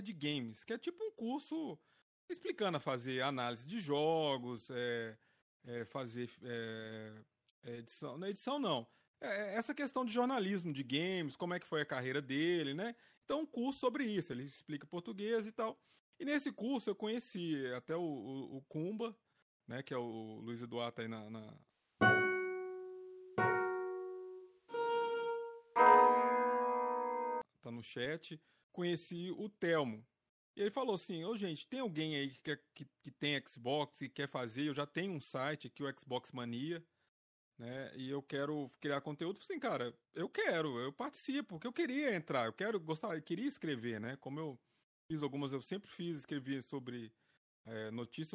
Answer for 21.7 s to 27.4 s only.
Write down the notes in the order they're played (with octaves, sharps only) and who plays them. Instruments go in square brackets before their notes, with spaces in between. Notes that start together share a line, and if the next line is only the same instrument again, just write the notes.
[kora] F#4 F#5
F#4 A#4
[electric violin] A#4
[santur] A#3 B3 D#4 G#4